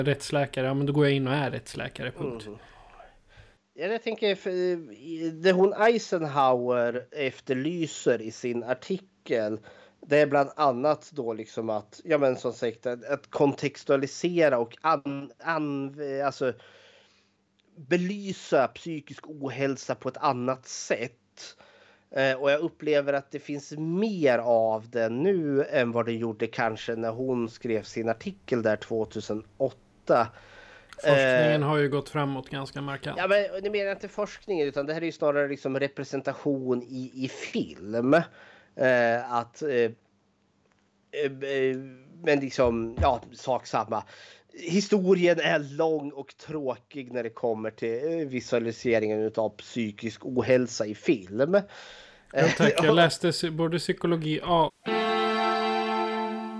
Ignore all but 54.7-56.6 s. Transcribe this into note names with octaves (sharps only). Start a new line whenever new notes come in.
A3 F4 G5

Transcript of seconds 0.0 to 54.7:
rättsläkare, ja men då går jag in och är rättsläkare, punkt. Mm. Ja, jag tänker, det hon Eisenhower efterlyser i sin artikel det är bland annat då liksom att, ja men som sagt, att, kontextualisera och an, an, alltså, belysa psykisk ohälsa på ett annat sätt. Eh, och jag upplever att det finns mer av det nu än vad det gjorde kanske när hon skrev sin artikel där 2008. Forskningen eh, har ju gått framåt ganska markant. Ja, men det menar inte forskningen utan det här är ju snarare liksom representation i, i film. Eh, att... Eh, eh, men liksom, ja, sak samma. Historien är lång och tråkig när det kommer till eh, visualiseringen av psykisk ohälsa i film. Ja, tack. Jag läste både psykologi A